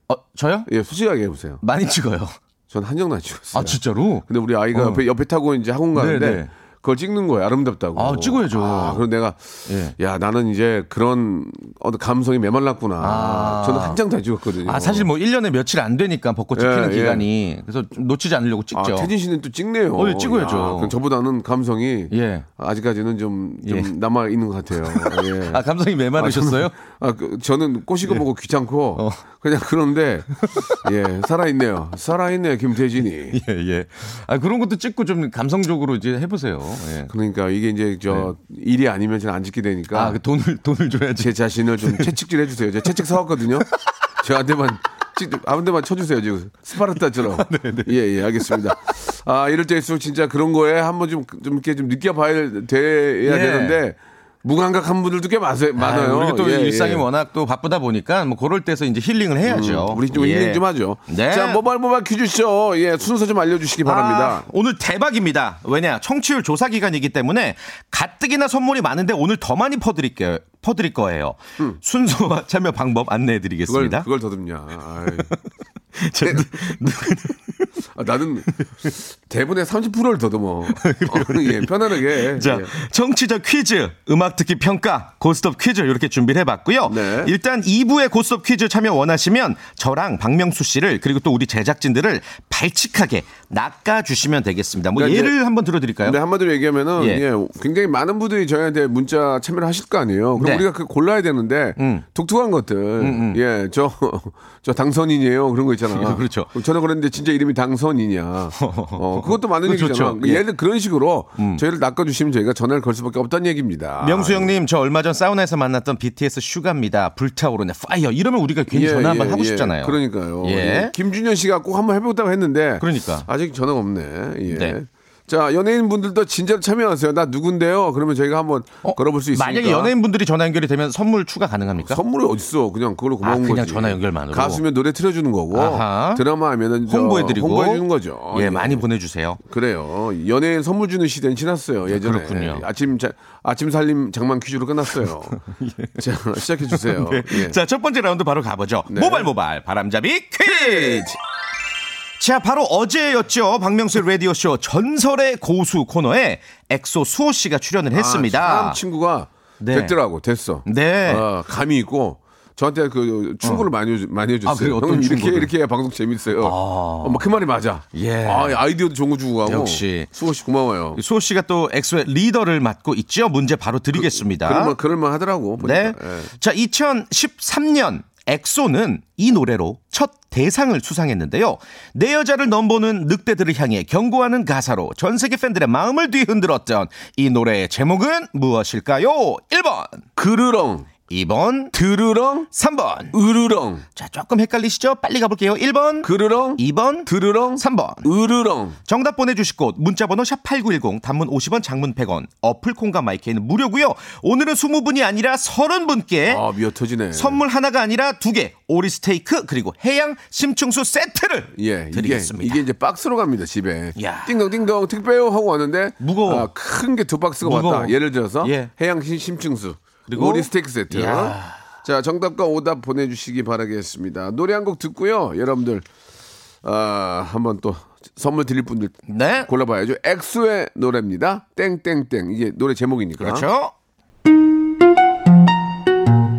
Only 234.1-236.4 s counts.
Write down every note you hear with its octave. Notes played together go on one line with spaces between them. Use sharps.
D#4
F4
F#5
F3
A#5
F#4
A#2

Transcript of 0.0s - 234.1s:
어, 저요? 예, 솔직하게 해 보세요. 많이 찍어요. 전한 장도 안 찍었어요. 아, 진짜로? 근데 우리 아이가 어. 옆에, 옆에 타고 이제 학원 가는데 네네. 그걸 찍는 거예요. 아름답다고. 아, 찍어야죠. 아, 그럼 내가 예. 야 나는 이제 그런 어떤 감성이 메말랐구나. 아. 저는 한 장도 안 찍었거든요. 아, 사실 뭐 1년에 며칠 안 되니까 벚꽃이 예, 피는 예. 기간이. 그래서 좀 놓치지 않으려고 아, 찍죠. 태진 씨는 또 찍네요. 어, 예, 찍어야죠. 야, 그럼 저보다는 감성이 예. 아직까지는 좀, 좀 예. 남아 있는 것 같아요. 예. 아, 감성이 메마르셨어요? 아, 그, 저는 꼬시고 보고 귀찮고 어. 그냥 그런데 예 살아 있네요. 살아 있네요 김태진이. 예, 예. 아, 그런 것도 찍고 좀 감성적으로 이제 해보세요. 예. 그러니까 이게 이제 저 일이 아니면 저는 안 짓게 되니까 아, 그 돈을, 돈을 줘야지. 제 자신을 좀 채찍질 해주세요. 제가 채찍 사왔거든요. 저한테만 찍, 아무데만 쳐주세요 지금 스파르타처럼. 예예 알겠습니다. 아 이럴 때일수록 진짜 그런 거에 한번 좀좀 이렇게 좀 느껴봐야 돼야 예. 되는데 무감각한 분들도 꽤 많아요. 많아요. 우리가 또 예, 일상이 예. 워낙 또 바쁘다 보니까 뭐 그럴 때서 이제 힐링을 해야죠. 음, 우리 좀 예. 힐링 좀 하죠. 네. 자 모바일 모바일 퀴즈쇼 예 순서 좀 알려주시기 바랍니다. 아, 오늘 대박입니다. 왜냐 청취율 조사 기간이기 때문에 가뜩이나 선물이 많은데 오늘 더 많이 퍼드릴게요. 퍼드릴 거예요. 순서와 참여 방법 그걸 안내해드리겠습니다. 그걸 더듬냐. 아이. 저, 누- 아, 나는 대본의 30%를 더듬어. 어, 예, 편안하게. 자, 예. 청취자 퀴즈, 음악 듣기 평가, 고스톱 퀴즈 이렇게 준비를 해봤고요. 네. 일단 2부의 고스톱 퀴즈 참여 원하시면 저랑 박명수 씨를 그리고 또 우리 제작진들을 발칙하게 낚아주시면 되겠습니다. 뭐 그러니까 예를 한번 들어드릴까요? 근데 한마디로 얘기하면은 예. 예. 굉장히 많은 분들이 저희한테 문자 참여를 하실 거 아니에요. 그럼 네. 우리가 그 골라야 되는데 음. 독특한 것들 예, 저 저 당선인이에요. 그런 거 있잖아. 그렇죠. 저는 그랬는데 진짜 이름이 당선이냐. 어, 그것도 맞는 그거 얘기잖아. 좋죠. 예. 음. 들어 그런 식으로 저희를 낚아주시면 저희가 전화를 걸 수밖에 없다는 얘기입니다. 명수 형님, 저 얼마 전 사우나에서 만났던 BTS 슈가입니다. 불타오르네, Fire. 이러면 우리가 괜히 예, 전화 한번 예, 하고 예. 싶잖아요. 그러니까요. 예. 예. 김준현 씨가 꼭 한번 해보겠다고 했는데 그러니까. 아직 전화가 없네. 예. 네. 자 연예인 분들도 진짜로 참여하세요. 나 누군데요? 그러면 저희가 한번 걸어볼 수. 어, 만약에 연예인분들이 전화 연결이 되면 선물 추가 가능합니까? 선물이 어딨어? 그냥 그걸로 고마운 아, 그냥 거지. 전화 연결만으로? 가수면 노래 틀어주는 거고 아하. 드라마 하면은 저 홍보해드리고. 홍보해주는 거죠. 예, 많이 보내주세요. 그래요. 연예인 선물 주는 시대는 지났어요. 예전에 그렇군요. 아침 자, 아침 살림 장만 퀴즈로 끝났어요. 자 시작해 주세요. 네. 예. 자, 첫 번째 라운드 바로 가보죠. 네. 모발 모발 바람잡이 퀴즈. 자, 바로 어제였죠. 박명수의 라디오쇼 전설의 고수 코너에 엑소 수호 씨가 출연을 했습니다. 아, 참 친구가 네. 됐더라고. 됐어. 네. 어, 감이 있고 저한테 그 충고를 많이 해주, 많이 해줬어요. 아, 형님 이렇게 충고를? 이렇게 방송 재밌어요. 어, 뭐그 말이 맞아. 예. 아, 아이디어도 좋은 거 주고 가고. 역시. 수호 씨 고마워요. 수호 씨가 또 엑소의 리더를 맡고 있죠. 문제 바로 드리겠습니다. 그럴만 그럴만 하더라고. 네. 보니까. 예. 자, 2013년 엑소는 이 노래로 첫 대상을 수상했는데요. 내 여자를 넘보는 늑대들을 향해 경고하는 가사로 전 세계 팬들의 마음을 뒤흔들었던 이 노래의 제목은 무엇일까요? 1번, 그르렁, 2번, 드르렁, 3번. 으르렁, 자, 조금 헷갈리시죠? 빨리 가볼게요. 1번, 그르렁, 2번, 드르렁, 3번. 으르렁. 정답 보내주실 곳 문자번호 샵8910 단문 50원 장문 100원 어플 콩과 마이크는 무료고요 오늘은 20분이 아니라 30분께 아, 미어 터지네. 선물 하나가 아니라 두 개 오리 스테이크 그리고 해양 심층수 세트를 예, 이게, 드리겠습니다. 이게 이제 박스로 갑니다, 집에. 야. 띵동띵동 특배요 하고 왔는데. 무거워. 아, 큰게 두 박스가 무거워. 왔다. 예를 들어서. 예. 해양 심- 심층수. 그리고 오리 스테이크 세트. 야. 자, 정답과 오답 보내주시기 바라겠습니다. 노래 한 곡 듣고요. 여러분들, 아, 한번 또 선물 드릴 분들 네 골라봐야죠. 엑소의 노래입니다. 땡땡땡. 이게 노래 제목이니까. 그렇죠